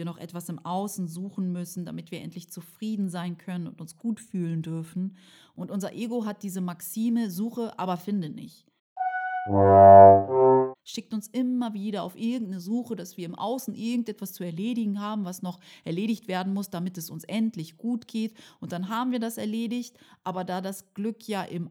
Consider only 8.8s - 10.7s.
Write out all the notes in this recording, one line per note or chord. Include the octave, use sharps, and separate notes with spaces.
F#5
G2
C3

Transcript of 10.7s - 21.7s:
schickt uns immer wieder auf irgendeine Suche, dass wir im Außen irgendetwas zu erledigen haben, was noch erledigt werden muss, damit es uns endlich gut geht. Und dann haben wir das erledigt. Aber da das Glück ja im